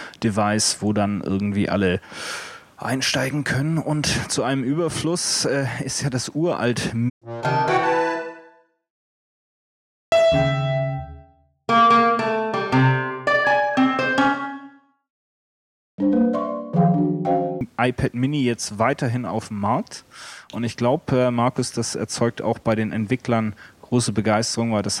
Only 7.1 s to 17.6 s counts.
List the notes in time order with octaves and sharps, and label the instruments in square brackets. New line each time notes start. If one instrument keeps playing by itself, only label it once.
[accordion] A#2
[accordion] C3 [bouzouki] D#3 D4
[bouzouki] E3 [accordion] F#4 F#5 G5
[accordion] B4 A5
[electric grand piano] E5
[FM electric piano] D#2 C#3 G5
[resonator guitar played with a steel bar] A#3
A#3
A3
G3
C3
D5
G#5
C4
C5
C#4
[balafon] G3 D4 C5
A#3 B4 C5
D5 E5 C6 C#6
D#3 F3 F#3 G#4 F5 G5
D4 F#4
C#4 F#4 C5 D#5 F5 G5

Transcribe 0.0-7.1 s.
Device, wo dann irgendwie alle einsteigen können. Und zu einem Überfluss äh, ist ja das uralt